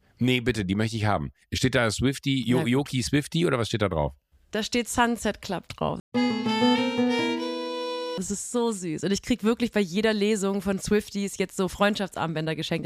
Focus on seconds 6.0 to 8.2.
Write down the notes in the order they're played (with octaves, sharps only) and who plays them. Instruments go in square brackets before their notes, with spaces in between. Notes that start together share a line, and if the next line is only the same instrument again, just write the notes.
[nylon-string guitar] B3 [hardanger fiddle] G#4
[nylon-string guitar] A3
[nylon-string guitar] A3 [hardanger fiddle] A4
[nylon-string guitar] B3
[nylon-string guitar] C4 [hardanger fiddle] A#4
[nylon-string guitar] B3
[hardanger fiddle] A#4
[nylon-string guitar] E4
[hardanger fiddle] B4